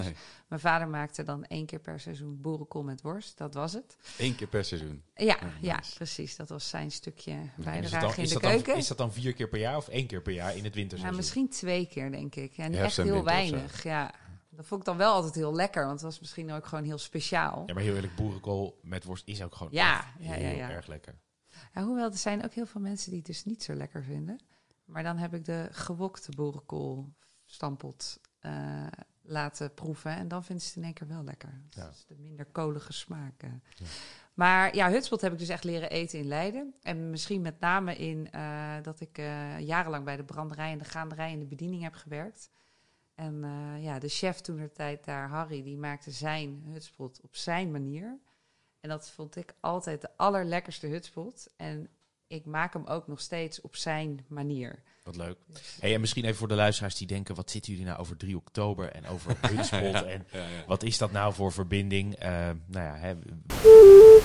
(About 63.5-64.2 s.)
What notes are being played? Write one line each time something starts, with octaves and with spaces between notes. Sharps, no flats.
A4
G4
A4